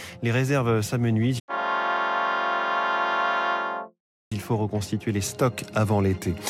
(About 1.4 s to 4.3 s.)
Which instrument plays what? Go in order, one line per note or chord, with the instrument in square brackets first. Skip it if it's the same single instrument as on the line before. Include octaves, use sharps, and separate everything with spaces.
[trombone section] F3 G3 A3 C#4 F4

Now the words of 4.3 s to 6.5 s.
Il faut reconstituer les stocks avant l'été.